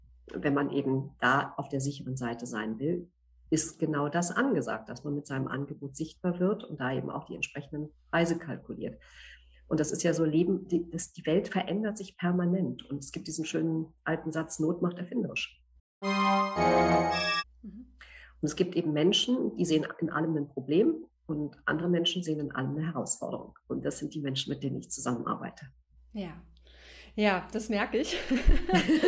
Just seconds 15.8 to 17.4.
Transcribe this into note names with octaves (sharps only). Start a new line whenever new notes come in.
G3 C6 D#6
E2 F3 G#4 D#5 C#7
D6 G#6 A#6 E7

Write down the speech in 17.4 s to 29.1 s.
Mhm. Und es gibt eben Menschen, die sehen in allem ein Problem und andere Menschen sehen in allem eine Herausforderung. Und das sind die Menschen, mit denen ich zusammenarbeite. Ja. Ja, das merke ich.